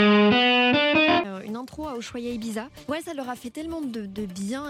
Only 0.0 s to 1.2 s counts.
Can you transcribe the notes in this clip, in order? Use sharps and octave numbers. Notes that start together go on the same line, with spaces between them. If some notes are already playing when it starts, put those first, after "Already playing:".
Already playing: G#3
B3
D4
D#4
F4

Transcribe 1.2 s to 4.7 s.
euh, une intro à Ushuaia Ibiza. Ouais, ça leur a fait tellement de, bien